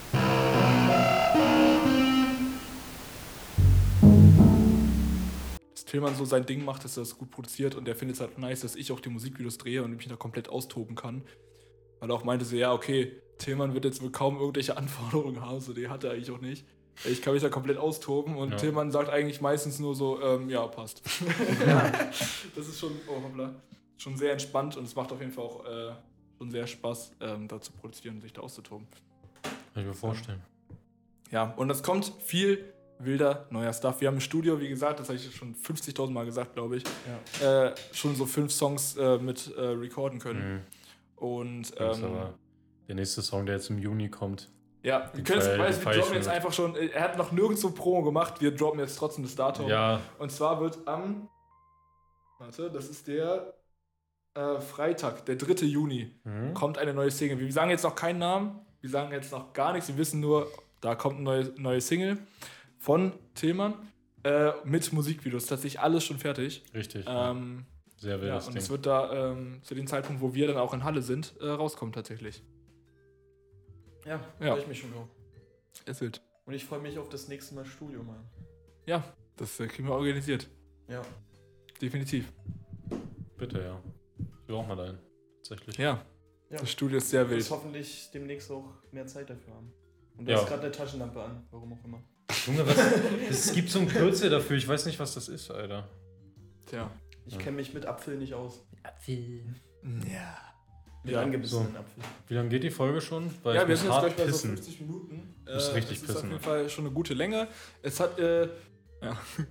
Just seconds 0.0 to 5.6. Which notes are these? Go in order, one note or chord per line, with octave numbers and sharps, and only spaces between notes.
C2
B2 F#3
E5 F5
D#4 C#5
C4
F#1
G2 D#3 G#3
C2 F#3 A3 D4